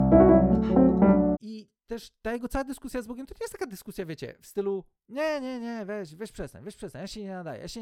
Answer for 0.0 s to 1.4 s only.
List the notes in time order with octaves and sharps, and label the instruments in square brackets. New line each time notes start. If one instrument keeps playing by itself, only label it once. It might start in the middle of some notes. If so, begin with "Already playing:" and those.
Already playing: [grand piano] C2 C3
[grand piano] C2 [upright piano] E4
[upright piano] F#4
E4
[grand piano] F#3
A3
F#3
[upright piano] C4
[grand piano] F#3
[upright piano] G3
[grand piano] D4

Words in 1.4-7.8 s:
I też ta jego cała dyskusja z Bogiem to nie jest taka dyskusja, wiecie, w stylu nie, nie, nie, weź, weź przestań, weź przestań, ja się nie nadaję, ja się